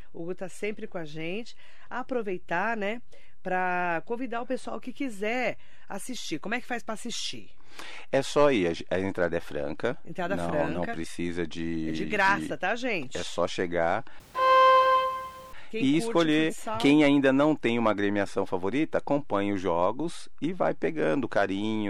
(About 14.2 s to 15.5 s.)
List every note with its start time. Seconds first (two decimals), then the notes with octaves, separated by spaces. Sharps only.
14.38 C5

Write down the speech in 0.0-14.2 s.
O Hugo tá sempre com a gente. Aproveitar, né, para convidar o pessoal que quiser assistir. Como é que faz para assistir? É só ir, a, entrada é franca. Entrada não, franca. Não precisa de. É de graça, tá, gente? É só chegar